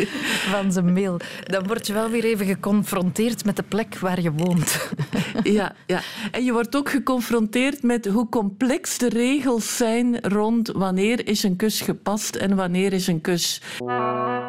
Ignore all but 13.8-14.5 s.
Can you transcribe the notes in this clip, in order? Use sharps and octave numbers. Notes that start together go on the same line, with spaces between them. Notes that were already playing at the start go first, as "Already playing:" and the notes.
Already playing: B2
B3
A3
A3
B3